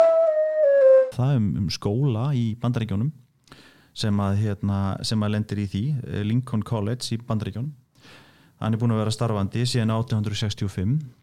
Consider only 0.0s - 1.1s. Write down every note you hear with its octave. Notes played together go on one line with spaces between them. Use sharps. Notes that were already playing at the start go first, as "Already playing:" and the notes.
Already playing: E5
D#5
C#5
C5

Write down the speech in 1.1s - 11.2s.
það um, um skóla í bandaríkjónum sem að, hérna, sem að lendir í því eh, Lincoln College í bandaríkjónum hann er búin að vera starfandi síðan 1865